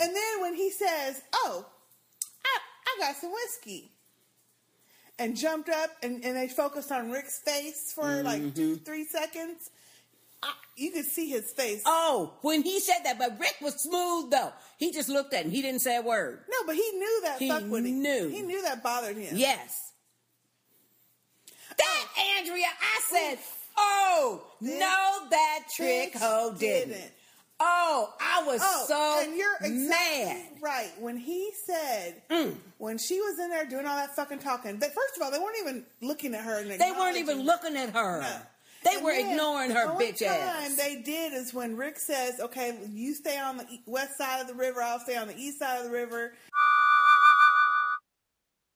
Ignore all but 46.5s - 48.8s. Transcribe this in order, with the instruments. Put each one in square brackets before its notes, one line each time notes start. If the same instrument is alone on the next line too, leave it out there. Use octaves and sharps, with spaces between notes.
[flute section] D6 D#6 F#6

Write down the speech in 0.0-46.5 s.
and then when he says, "Oh, I, I got some whiskey," and jumped up and, and they focused on Rick's face for like two, Mm-hmm. three seconds, I, you could see his face. oh, when he said that, but Rick was smooth though. He just looked at him. He didn't say a word. No, but he knew that He knew. He knew that bothered him. Yes. That Andrea, I said, oh This no, that trick hoe didn't. didn't. Oh, I was Oh, so and you're exactly mad. right. When he said, Mm. when she was in there doing all that fucking talking, that first of all, they weren't even looking at her. And They weren't even looking at her. No. They And were then, ignoring her the only bitch time ass. They did is when Rick says, "Okay, you stay on the west side of the river. I'll stay on the east side of the river.